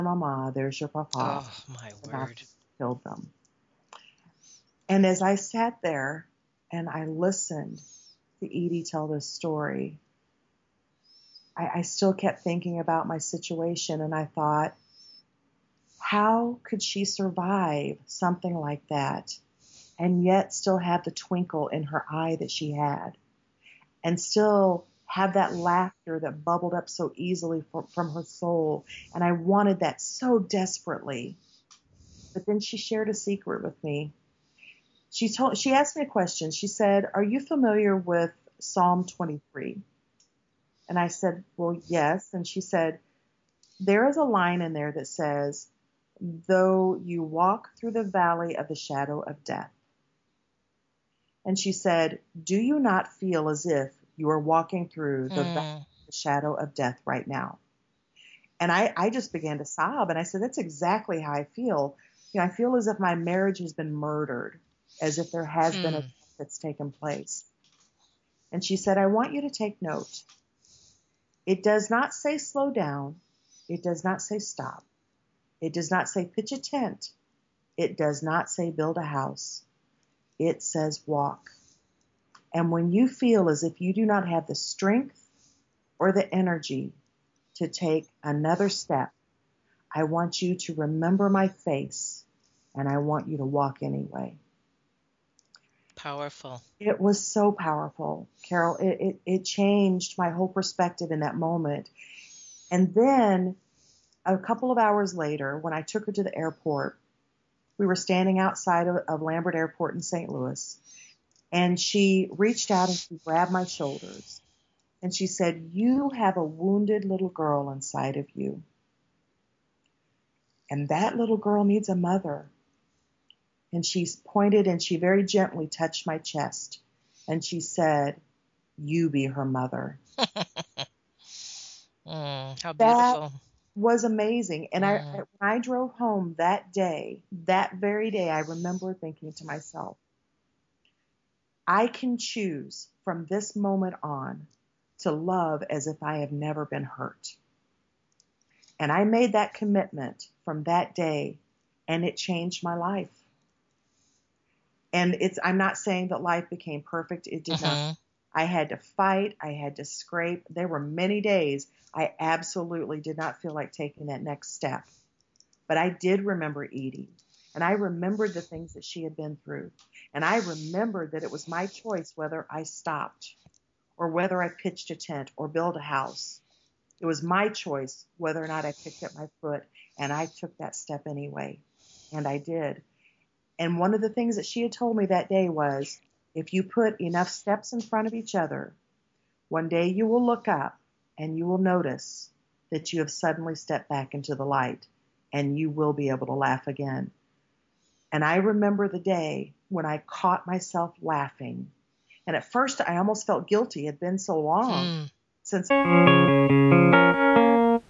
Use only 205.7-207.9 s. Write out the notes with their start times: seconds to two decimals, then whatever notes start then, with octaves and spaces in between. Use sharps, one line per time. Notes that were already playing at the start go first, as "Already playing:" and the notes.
Already playing: C#4 C#5
205.85 F3
206.07 C#3 C#5
206.28 C#3
206.50 C#3
206.72 F3
206.93 C#4 A#4
207.14 C#4
207.36 A#3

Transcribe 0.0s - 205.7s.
mama, there's your papa Oh my word. Killed them. And as I sat there and I listened to Edie tell this story, I, I still kept thinking about my situation and I thought, how could she survive something like that and yet still have the twinkle in her eye that she had and still have that laughter that bubbled up so easily from, from her soul? And I wanted that so desperately but then she shared a secret with me. She told she asked me a question. She said, "Are you familiar with Psalm 23?" And I said, "Well, yes." And she said, "There is a line in there that says, "Though you walk through the valley of the shadow of death." And she said, "Do you not feel as if you are walking through the Mm. shadow of death right now?" And I, I just began to sob, and I said, "That's exactly how I feel." you know, I feel as if my marriage has been murdered, as if there has been a Hmm. death that's taken place. And she said, I want you to take note. It does not say slow down. It does not say stop. It does not say pitch a tent. It does not say build a house. It says walk. And when you feel as if you do not have the strength or the energy to take another step, I want you to remember my face and I want you to walk anyway. Powerful. It was so powerful, Carol. It, it, it changed my whole perspective in that moment. And then a couple of hours later, when I took her to the airport, we were standing outside of, of Lambert Airport in St. Louis, and she reached out and she grabbed my shoulders. And she said, You have a wounded little girl inside of you. And that little girl needs a mother. And she pointed and she very gently touched my chest. And she said, You be her mother. mm, how beautiful. That was amazing. And mm. I, when I drove home that day, that very day, I remember thinking to myself, I can choose from this moment on to love as if I have never been hurt. And I made that commitment from that day and it changed my life. And it's, I'm not saying that life became perfect. It did not. Mm-hmm. I had to fight. I had to scrape. There were many days I absolutely did not feel like taking that next step. But I did remember Edie. And I remembered the things that she had been through. And I remembered that it was my choice whether I stopped or whether I pitched a tent or built a house. It was my choice whether or not I picked up my foot. And I took that step anyway. And I did. And one of the things that she had told me that day was if you put enough steps in front of each other, one day you will look up and you will notice that you have suddenly stepped back into the light and you will be able to laugh again. And I remember the day when I caught myself laughing. And at first I almost felt guilty. It had been so long mm. since